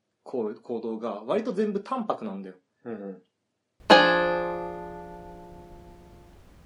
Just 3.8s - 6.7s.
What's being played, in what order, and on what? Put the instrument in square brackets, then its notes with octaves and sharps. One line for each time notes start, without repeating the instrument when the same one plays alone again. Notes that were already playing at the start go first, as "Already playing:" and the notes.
[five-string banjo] F3 D4 G#4 C5 G#5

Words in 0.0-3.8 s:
こう行動が、割と全部淡白なんだよ。うん。うん。